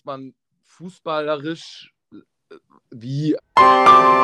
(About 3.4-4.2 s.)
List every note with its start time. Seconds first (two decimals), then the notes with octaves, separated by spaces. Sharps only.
3.57 C4 G4 D5 A5 C6
3.86 D6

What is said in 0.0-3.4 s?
man fußballerisch, wie